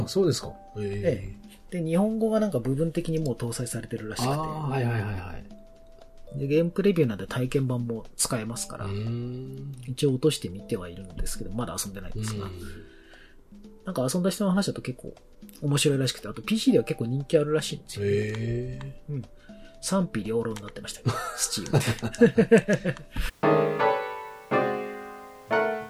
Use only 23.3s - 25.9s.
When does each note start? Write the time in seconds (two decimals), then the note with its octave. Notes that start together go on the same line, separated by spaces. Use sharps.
23.43 D#3 G#3 A3 C#4 D4
23.79 G4 A4 B4 C#5 D5
24.51 G#3 C4 F#4 D5
25.51 A3 A#4 F#5